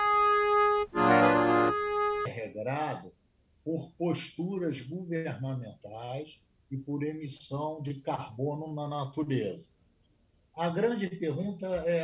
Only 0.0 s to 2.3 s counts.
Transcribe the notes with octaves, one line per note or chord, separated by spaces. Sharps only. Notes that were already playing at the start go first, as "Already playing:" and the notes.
Already playing: G#4
A#2 F#3 A#3 D4 F4 G#4
F#4 A#4
G#4 B4
G#4
G#4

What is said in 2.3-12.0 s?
regrado por posturas governamentais e por emissão de carbono na natureza. A grande pergunta é